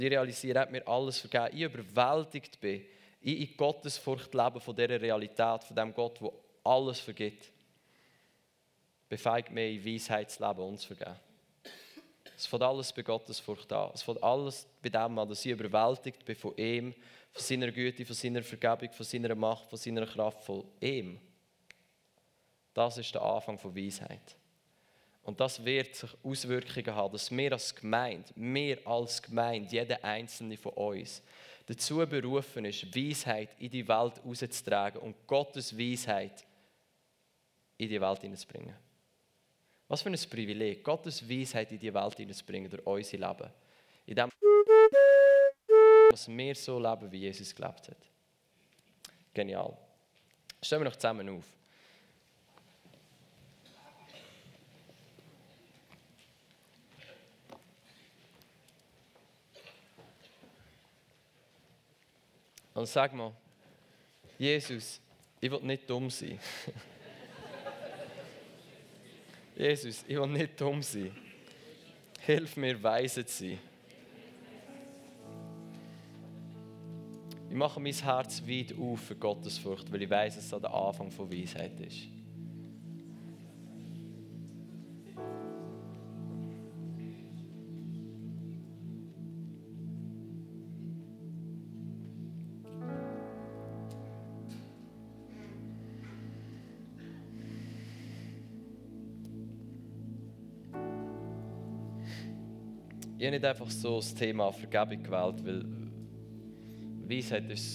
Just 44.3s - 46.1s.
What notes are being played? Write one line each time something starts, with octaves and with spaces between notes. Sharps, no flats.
G#4
A4
C#5
A4